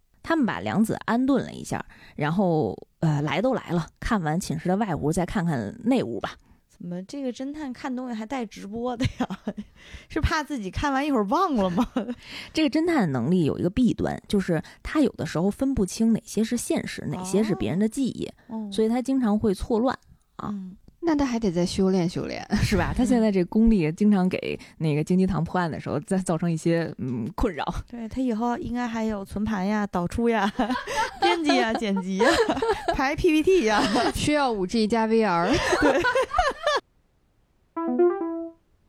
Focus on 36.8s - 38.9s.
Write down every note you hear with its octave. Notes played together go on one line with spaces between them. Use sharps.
E4
B3
F4
G4
E4